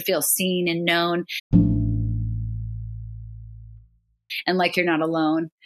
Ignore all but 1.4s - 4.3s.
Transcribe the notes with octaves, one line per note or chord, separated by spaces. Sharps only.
A1 F3 A3 D4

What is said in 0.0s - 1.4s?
feel seen and known